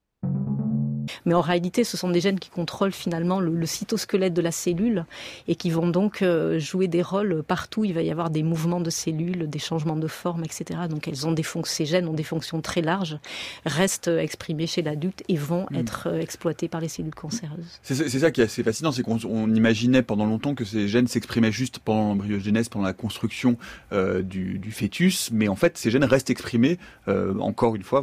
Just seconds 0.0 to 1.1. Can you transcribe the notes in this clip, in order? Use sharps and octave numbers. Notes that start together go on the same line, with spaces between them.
C#3 F#3
G3
C#3 G#3
A3
C#3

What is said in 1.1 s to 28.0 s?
mais en réalité ce sont des gènes qui contrôlent finalement le, le cytosquelette de la cellule et qui vont donc euh, jouer des rôles partout. Il va y avoir des mouvements de cellules, des changements de forme, etc. Donc elles ont des ces gènes ont des fonctions très larges, restent exprimés chez l'adulte et vont mm. être exploités par les cellules cancéreuses. C'est ça qui est assez fascinant, c'est qu'on imaginait pendant longtemps que ces gènes s'exprimaient juste pendant l'embryogenèse, pendant la construction euh, du, du, fœtus, mais en fait ces gènes restent exprimés, euh, encore une fois,